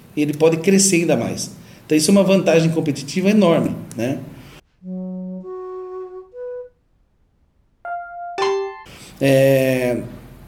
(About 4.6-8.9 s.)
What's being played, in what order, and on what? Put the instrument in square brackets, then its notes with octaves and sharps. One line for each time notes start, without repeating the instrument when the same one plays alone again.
[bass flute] F#3
F#4
B4
[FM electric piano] F5
[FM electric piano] G4 [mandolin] A5 C6